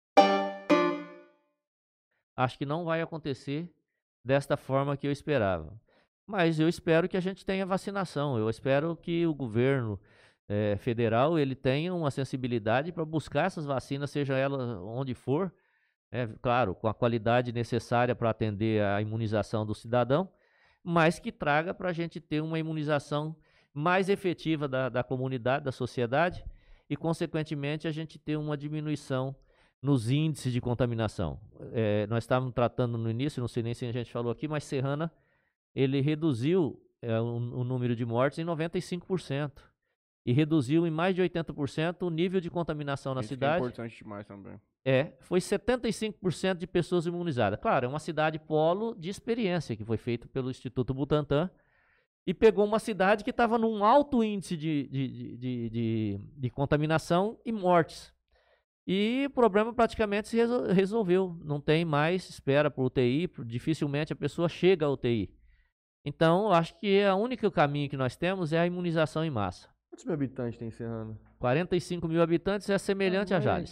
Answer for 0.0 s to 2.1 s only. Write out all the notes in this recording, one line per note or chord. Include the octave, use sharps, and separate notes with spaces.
G3 D4 D5 G5
F3 D4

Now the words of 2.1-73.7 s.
Acho que não vai acontecer desta forma que eu esperava. Mas eu espero que a gente tenha vacinação. Eu espero que o governo eh, federal ele tenha uma sensibilidade para buscar essas vacinas, seja ela onde for, é, claro, com a qualidade necessária para atender a imunização do cidadão, mas que traga para a gente ter uma imunização mais efetiva da, da comunidade, da sociedade, e, consequentemente, a gente ter uma diminuição nos índices de contaminação. É, nós estávamos tratando no início, não sei nem se a gente falou aqui, mas Serrana ele reduziu é, o, o número de mortes em 95% e reduziu em mais de 80% o nível de contaminação na Isso É cidade. importante demais também. É, foi 75% de pessoas imunizadas. Claro, é uma cidade polo de experiência que foi feito pelo Instituto Butantan e pegou uma cidade que estava num alto índice de, de, de, de, de- contaminação e mortes. E o problema praticamente se resol- resolveu. Não tem mais espera por UTI, dificilmente a pessoa chega à UTI. Então, eu acho que a único caminho que nós temos é a imunização em massa. Quantos mil habitantes tem Serrano? 45 mil habitantes é semelhante a Jales.